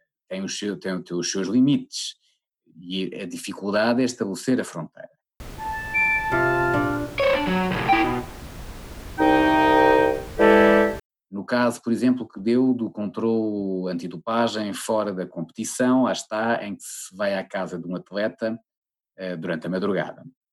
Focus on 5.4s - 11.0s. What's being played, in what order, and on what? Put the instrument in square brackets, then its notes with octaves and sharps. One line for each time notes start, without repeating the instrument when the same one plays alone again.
[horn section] A5
[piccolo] D7
[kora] C3 [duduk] F4 [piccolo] F6
[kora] A#2 D4
[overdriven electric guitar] C5 C#5
D4
F#3
C2 A2
E4 G5
B2
[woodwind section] C2 D#4 G5
E3 G3 G#3 E4 G4 A4